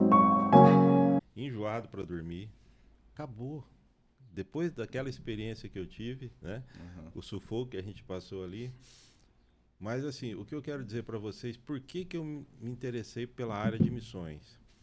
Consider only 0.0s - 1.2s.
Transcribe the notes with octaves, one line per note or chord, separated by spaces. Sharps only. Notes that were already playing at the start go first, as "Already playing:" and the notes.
Already playing: G#2 F#3 C4 D#4
C#6
C#3 F#3 A#3 C#4 G#5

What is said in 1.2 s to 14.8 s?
enjoado para dormir. Acabou. Depois daquela experiência que eu tive, né? O sufoco que a gente passou ali. Mas assim, o que eu quero dizer para vocês, por que, que eu me interessei pela área de missões?